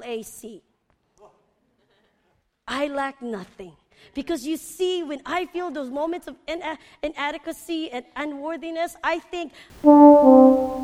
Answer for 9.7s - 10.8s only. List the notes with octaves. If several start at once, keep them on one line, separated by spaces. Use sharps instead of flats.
D4
C4